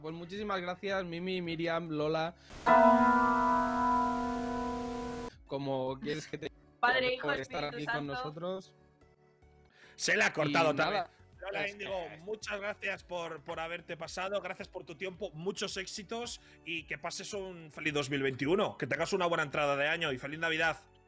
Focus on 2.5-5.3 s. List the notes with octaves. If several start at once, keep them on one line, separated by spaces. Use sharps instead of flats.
A#3 B3 B4 E5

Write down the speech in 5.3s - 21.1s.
como quieres que te Padre, hijo, por estar Espíritu aquí con nosotros. Se le ha cortado también. pues, Índigo, muchas gracias por, por haberte pasado, gracias por tu tiempo, muchos éxitos y que pases un feliz 2021. Que tengas una buena entrada de año y feliz Navidad.